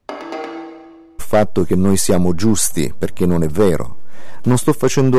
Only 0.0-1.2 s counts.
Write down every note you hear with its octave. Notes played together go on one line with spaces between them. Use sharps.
D3
E3
D#3
E3